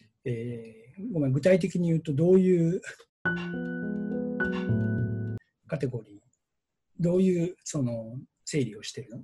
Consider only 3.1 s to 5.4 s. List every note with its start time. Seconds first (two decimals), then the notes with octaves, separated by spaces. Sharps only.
3.25 F3 F#6
3.53 B3
3.83 G#3
4.11 B3
4.40 F#3 F#6
4.69 A2
4.98 A2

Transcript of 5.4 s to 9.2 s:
カテゴリー、どういうその整理をしてるの？